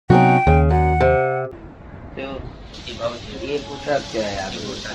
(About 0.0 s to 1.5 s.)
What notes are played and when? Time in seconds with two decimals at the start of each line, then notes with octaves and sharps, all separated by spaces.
0.10 C3 F#3 B3 C#4 D#4 F#4 G5
0.47 D#2 C#3
0.70 F#2 F#5
1.00 C3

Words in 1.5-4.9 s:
તો એ ભાવ એ પુરુષાર્થ કહેવાય આપણું.